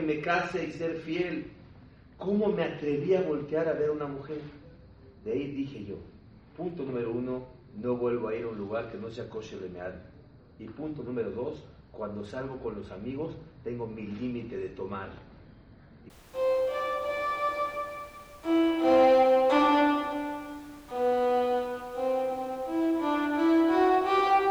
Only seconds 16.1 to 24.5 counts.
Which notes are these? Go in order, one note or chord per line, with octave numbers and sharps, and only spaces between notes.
C5
D5
D5
E4
C4
D4
B3
C4
C4
E4
D4
E4
F#4
G4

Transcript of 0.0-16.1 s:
me case y ser fiel. ¿Cómo me atreví a voltear a ver a una mujer? De ahí dije yo, punto número uno, no vuelvo a ir a un lugar que no sea kosher de mead. Y punto número dos, cuando salgo con los amigos, tengo mi límite de tomar. Y